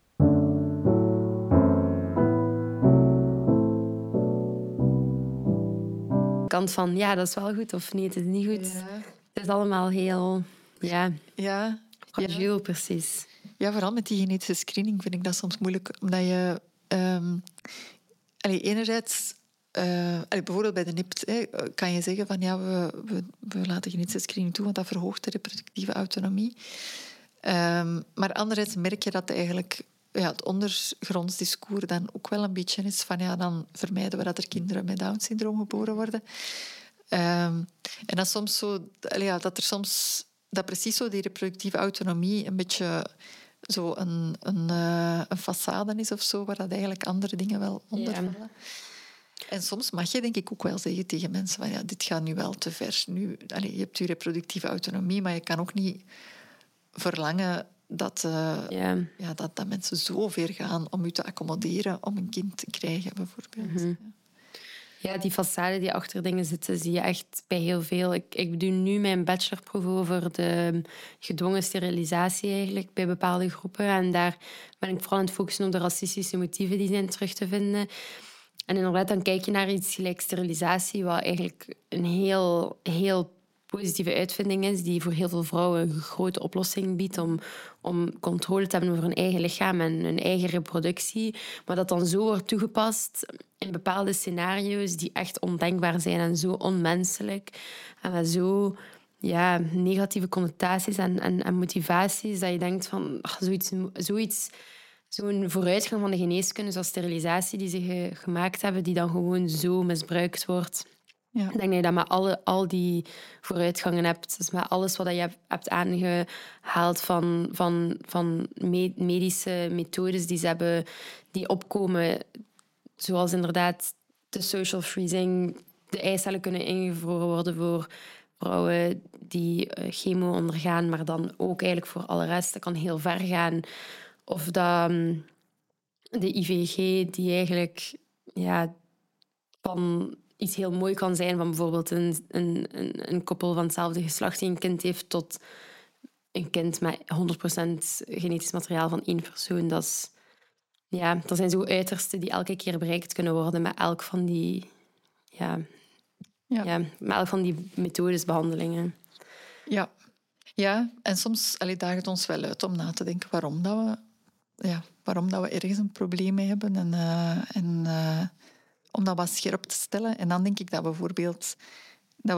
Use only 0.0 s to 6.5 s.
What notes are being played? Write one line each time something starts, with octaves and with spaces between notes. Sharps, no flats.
F#2 D3 A3 D4
A2 F#3 A3
F#2 E3 A3 C4 E4
A2 E3 B3 E4
C2 C3 F#3 A3
A2 E3 A3 C4 E4
B2 F#3 A3 D4
C2 C3 G3 B3
A2 E3 G3 D4
C3 G3 D4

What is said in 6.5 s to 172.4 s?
kant van ja, dat is wel goed of nee, het is niet goed. Ja. Het is allemaal heel ja, ja, fragiel, ja. precies. Ja, vooral met die genetische screening vind ik dat soms moeilijk. Omdat je... Um, allee, enerzijds... Uh, bijvoorbeeld bij de NIPT hè, kan je zeggen van ja, we, we, we laten genetische screening toe, want dat verhoogt de reproductieve autonomie. Um, maar anderzijds merk je dat eigenlijk ja, het ondergrondsdiscours dan ook wel een beetje is van ja, dan vermijden we dat er kinderen met Down-syndroom geboren worden. Um, en dat soms zo, ja, dat er soms dat precies zo die reproductieve autonomie een beetje zo een, een, uh, een façade is of zo, waar dat eigenlijk andere dingen wel onder vallen. En soms mag je denk ik ook wel zeggen tegen mensen van ja, dit gaat nu wel te ver. Nu, allez, je hebt je reproductieve autonomie, maar je kan ook niet verlangen dat, uh, ja. dat, dat mensen zo ver gaan om u te accommoderen om een kind te krijgen, bijvoorbeeld. Mhm. Ja, die façade die achter dingen zitten, zie je echt bij heel veel. Ik, ik doe nu mijn bachelorproef over de gedwongen sterilisatie eigenlijk bij bepaalde groepen. En daar ben ik vooral aan het focussen op de racistische motieven die zijn terug te vinden. En inderdaad, dan kijk je naar iets gelijk sterilisatie, wat eigenlijk een heel, heel positieve uitvinding is, die voor heel veel vrouwen een grote oplossing biedt om, om controle te hebben over hun eigen lichaam en hun eigen reproductie. Maar dat dan zo wordt toegepast in bepaalde scenario's die echt ondenkbaar zijn en zo onmenselijk. En met zo ja, negatieve connotaties en, en, en motivaties, dat je denkt van ach, zoiets, zoiets zo'n vooruitgang van de geneeskunde, zoals sterilisatie, die ze gemaakt hebben, die dan gewoon zo misbruikt wordt. Ja. Ik denk dat je dat met alle, al die vooruitgangen hebt. Dus met alles wat je hebt aangehaald van, van, van medische methodes die ze hebben, die opkomen, zoals inderdaad de social freezing, de eicellen kunnen ingevroren worden voor vrouwen die eh, chemo ondergaan, maar dan ook eigenlijk voor alle rest. Dat kan heel ver gaan. Of dat mm, de IVG, die eigenlijk ja, van iets heel mooi kan zijn, van bijvoorbeeld een, een, een, een koppel van hetzelfde geslacht die een kind heeft, tot een kind met 100% genetisch materiaal van één persoon. Dat, is, ja, dat zijn zo uitersten die elke keer bereikt kunnen worden met elk van die, ja, ja. ja met elk van die methodes, behandelingen. Ja, ja, en soms allee, daagt het ons wel uit om na te denken waarom dat we ja, waarom dat we ergens een probleem mee hebben en, uh, en uh, om dat wat scherp te stellen. En dan denk ik dat bijvoorbeeld dat